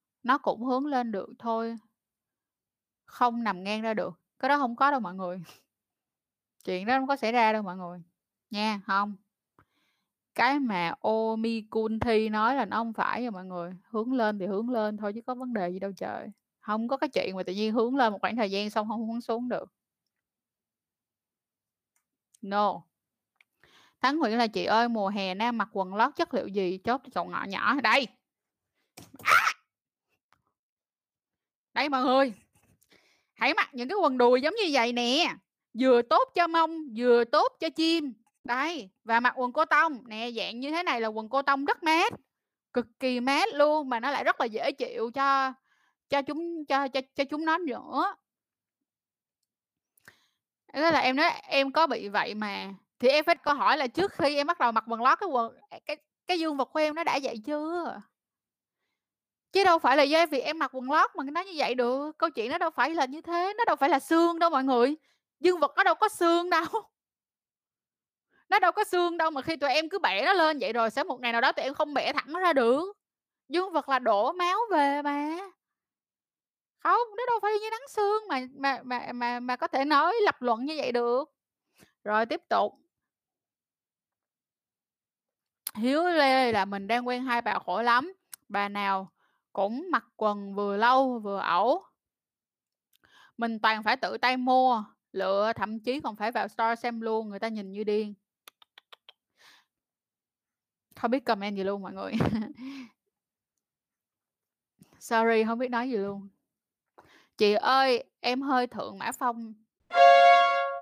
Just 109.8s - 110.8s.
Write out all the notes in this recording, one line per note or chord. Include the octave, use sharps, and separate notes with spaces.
C#5 F5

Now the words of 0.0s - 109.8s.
nó cũng hướng lên được thôi. Không nằm ngang ra được, cái đó không có đâu mọi người. Chuyện đó không có xảy ra đâu mọi người, nha, không. Cái mà Omikunthi nói là nó không phải rồi mọi người, hướng lên thì hướng lên thôi chứ có vấn đề gì đâu trời. không có cái chuyện mà tự nhiên hướng lên một khoảng thời gian xong không hướng xuống được. No. Thắng Nguyễn là "Chị ơi, mùa hè nam mặc quần lót chất liệu gì? Chốt cho chậu ngọ nhỏ." Đây. à! Đây mọi người. Hãy mặc những cái quần đùi giống như vậy nè, vừa tốt cho mông, vừa tốt cho chim. Đây, và mặc quần cô tông, nè, dạng như thế này là quần cô tông rất mát, cực kỳ mát luôn, mà nó lại rất là dễ chịu cho cho chúng cho cho cho chúng nó nữa. đó là em nói em có bị vậy mà, thì em phải câu hỏi là trước khi em bắt đầu mặc quần lót cái quần cái cái dương vật của em nó đã vậy chưa? Chứ đâu phải là do việc em mặc quần lót mà nó như vậy được, câu chuyện nó đâu phải là như thế, nó đâu phải là xương đâu mọi người, dương vật nó đâu có xương đâu. Nó đâu có xương đâu mà khi tụi em cứ bẻ nó lên vậy rồi sẽ một ngày nào đó tụi em không bẻ thẳng nó ra được. Dương vật là đổ máu về mà. Không, nó đâu phải như nắng xương mà mà mà mà mà có thể nói lập luận như vậy được. Rồi tiếp tục. Hiếu Lê là "Mình đang quen hai bà khổ lắm, bà nào cũng mặc quần vừa lâu vừa ẩu. Mình toàn phải tự tay mua, lựa, thậm chí còn phải vào store xem luôn, người ta nhìn như điên." Không biết comment gì luôn mọi người. Sorry, không biết nói gì luôn. "Chị ơi, em hơi thượng mã phong